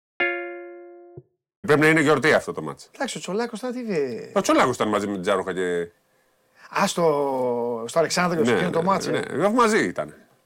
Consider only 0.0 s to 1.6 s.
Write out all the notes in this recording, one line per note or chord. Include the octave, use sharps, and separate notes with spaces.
F4 C#5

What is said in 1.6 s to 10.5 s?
Πρέπει να είναι γιορτή αυτό το μάτσο. Εντάξει, ο Τσολάκος τώρα τι. βε- Ο Τσολάκος ήταν μαζί με την Τζάρουχα και. Α, στο, στο Αλεξάνδριο, σε εκείνο το μάτσο. ναι, ναι, μαζί ήταν.